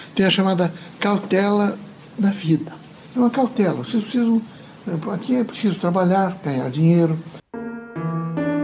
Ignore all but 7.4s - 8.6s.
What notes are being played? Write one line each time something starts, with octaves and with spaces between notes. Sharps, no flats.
A#3
E3
D4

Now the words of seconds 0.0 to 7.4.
tenham a chamada cautela da vida. É uma cautela. Vocês precisam. Aqui é preciso trabalhar, ganhar dinheiro,